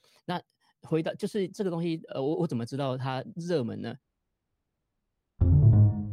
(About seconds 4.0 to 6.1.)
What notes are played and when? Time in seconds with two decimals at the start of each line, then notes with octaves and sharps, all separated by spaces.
5.41 F2
5.52 D3
5.62 A2
5.73 G#2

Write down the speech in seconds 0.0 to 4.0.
那回到就是这个东西，呃，我我怎么知道它热门呢？